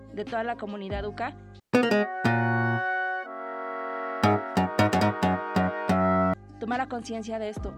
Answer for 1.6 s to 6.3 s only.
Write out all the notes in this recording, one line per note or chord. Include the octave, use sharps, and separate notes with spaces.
B3
A#3
G#3 F#4 C#5 F#5
A#2
A#3 C#4 F#4 A#4 E5
G#2
F#2 G#3 D#4 F#4 A#4 D#5
G#2
F#2
G#2
F#2
F#2
F#2 F#4 A#4 E5